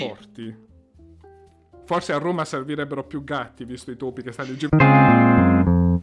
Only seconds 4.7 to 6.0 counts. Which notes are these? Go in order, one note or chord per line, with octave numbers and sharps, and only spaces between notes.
D#3
C#3 G#3 C4 F4 G#4 C5
A#2
F#2
F2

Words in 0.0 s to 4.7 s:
forti. Forse a Roma servirebbero più gatti, visto i topi che stanno in giro.